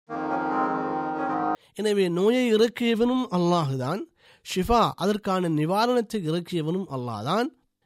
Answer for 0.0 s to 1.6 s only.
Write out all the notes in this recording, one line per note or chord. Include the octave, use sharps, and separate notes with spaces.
F2 D#3 A#3
A#3 C#4
G#3 C4
F2 D#3
C#4
G#2 D#3 G#3 C4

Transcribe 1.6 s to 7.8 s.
எனவே நோயை இறக்கியவனும் அல்லாஹுதான். ஷிஃபா அதற்கான நிவாரணத்தை இறக்கியவனும் அல்லாதான்